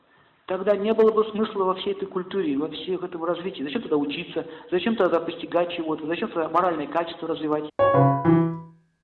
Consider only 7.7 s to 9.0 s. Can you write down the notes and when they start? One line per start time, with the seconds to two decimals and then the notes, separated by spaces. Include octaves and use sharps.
7.79 C#5
7.94 C#3 B4
8.25 E3